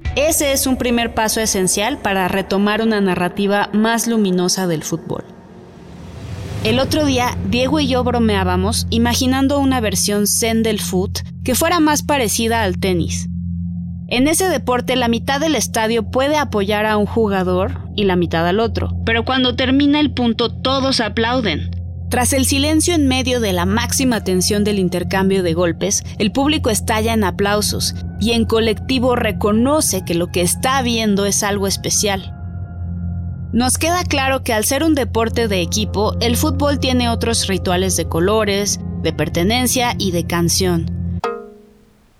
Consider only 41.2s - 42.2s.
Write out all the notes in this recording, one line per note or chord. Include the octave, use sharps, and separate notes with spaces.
G#3 A#3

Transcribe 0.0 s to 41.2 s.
Ese es un primer paso esencial para retomar una narrativa más luminosa del fútbol. El otro día, Diego y yo bromeábamos imaginando una versión zen del foot que fuera más parecida al tenis. En ese deporte la mitad del estadio puede apoyar a un jugador y la mitad al otro, pero cuando termina el punto todos aplauden. Tras el silencio en medio de la máxima tensión del intercambio de golpes, el público estalla en aplausos y en colectivo reconoce que lo que está viendo es algo especial. Nos queda claro que al ser un deporte de equipo, el fútbol tiene otros rituales de colores, de pertenencia y de canción